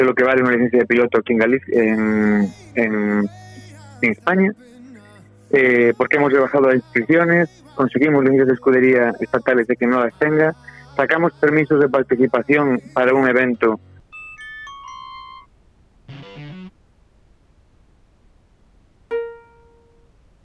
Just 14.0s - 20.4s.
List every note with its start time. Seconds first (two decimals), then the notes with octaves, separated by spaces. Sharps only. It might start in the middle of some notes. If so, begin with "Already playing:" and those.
14.13 D#6 E7
14.38 A6 C#7 G7
14.67 C#6
14.84 B5 C6 C7
16.09 C#3 E3
16.22 G3 B4
16.36 D3
16.51 F#3
19.11 A#4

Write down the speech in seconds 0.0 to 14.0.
lo que vale una licencia de piloto aquí en Galicia, en, en España. Eh, porque hemos rebajado las inscripciones, conseguimos líneas de escudería estatales de que no las tenga, sacamos permisos de participación para un evento